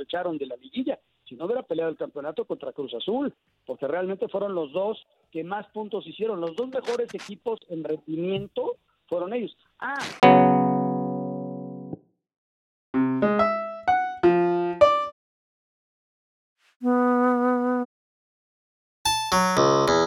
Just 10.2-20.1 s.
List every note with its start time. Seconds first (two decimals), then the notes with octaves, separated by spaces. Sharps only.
10.23 C#3 F#3 B3
12.94 C3
13.22 G#3
13.39 E5
13.88 F#5
14.23 F3
14.81 D5
16.82 B3
19.06 A5
19.32 F#3
19.57 C#2
19.88 E2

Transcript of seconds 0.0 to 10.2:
echaron de la liguilla. Si no hubiera peleado el campeonato contra Cruz Azul, porque realmente fueron los dos que más puntos hicieron. Los dos mejores equipos en rendimiento fueron ellos. Ah,